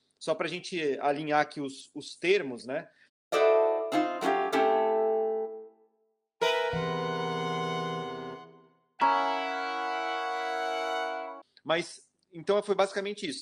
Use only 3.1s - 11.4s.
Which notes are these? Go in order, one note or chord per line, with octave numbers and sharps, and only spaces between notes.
E4 F#4 A4 C5 D5 D#5
C4 D4 D#4 F4 C5
F#3 A3 C#4 F4 G4
A3 C4 C#4 E4 G4 A4
A#4 B4 E5 G#5 A#5
E2 C3 E3 F#5 C6
C#4 E4 A#4 F5 F#5 A#5